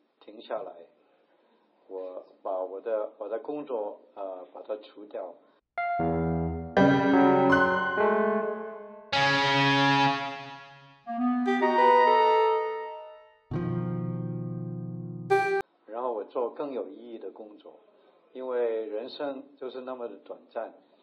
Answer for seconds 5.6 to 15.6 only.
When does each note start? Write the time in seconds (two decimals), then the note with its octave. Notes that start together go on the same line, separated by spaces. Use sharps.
5.78 F5
5.99 E2
6.77 C#3 G3 G6
7.13 F#3
7.50 C6 F#6
7.97 G#3 A3
9.13 C#3 C#4
11.07 A#3
11.19 B3
11.47 G4
11.62 F#4 D#5 A#5
11.78 B4
12.07 A4
13.51 B2 D#3 F3
15.30 G4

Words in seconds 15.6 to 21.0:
然后我做更有意义的工作，因为人生就是那么的短暂